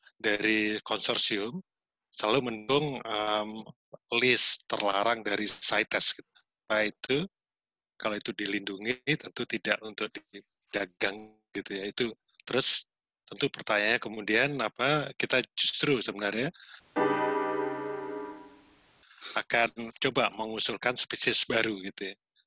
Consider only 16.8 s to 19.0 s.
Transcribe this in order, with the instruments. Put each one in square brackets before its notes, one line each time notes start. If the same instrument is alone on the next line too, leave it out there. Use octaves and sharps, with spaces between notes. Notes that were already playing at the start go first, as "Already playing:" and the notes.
[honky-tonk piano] C#3 G3 D4 D#4 G4 B4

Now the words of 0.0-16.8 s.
dari konsorsium selalu mendung um, list terlarang dari CITES gitu. Nah itu kalau itu dilindungi tentu tidak untuk didagang gitu ya. Itu terus tentu pertanyaannya kemudian apa kita justru sebenarnya